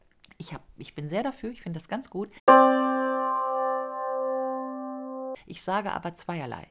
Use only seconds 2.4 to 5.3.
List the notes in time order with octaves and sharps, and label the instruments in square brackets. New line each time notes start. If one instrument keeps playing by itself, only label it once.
[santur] C4 D5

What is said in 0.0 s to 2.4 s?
Ich, hab, ich bin sehr dafür, ich finde das ganz gut.